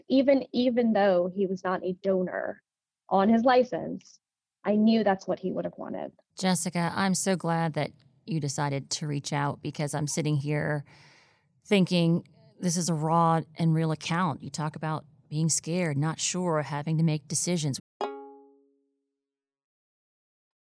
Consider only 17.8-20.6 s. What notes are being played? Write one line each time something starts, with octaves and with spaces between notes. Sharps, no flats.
C#4 G#4